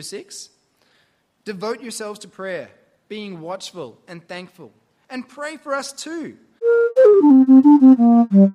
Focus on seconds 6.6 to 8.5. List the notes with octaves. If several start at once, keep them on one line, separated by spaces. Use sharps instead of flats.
A#4
C5
G#4
G4
D4
C4
C4
D4
C4
A#3
G3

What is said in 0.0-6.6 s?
to 6, devote yourselves to prayer, being watchful and thankful, and pray for us too